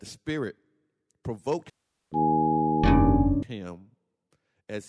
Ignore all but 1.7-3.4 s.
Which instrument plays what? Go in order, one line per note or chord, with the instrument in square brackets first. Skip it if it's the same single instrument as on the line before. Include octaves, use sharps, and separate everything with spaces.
[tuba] D#2 [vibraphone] G#5
[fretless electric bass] F1 [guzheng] G2 C#3 D5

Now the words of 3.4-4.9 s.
him as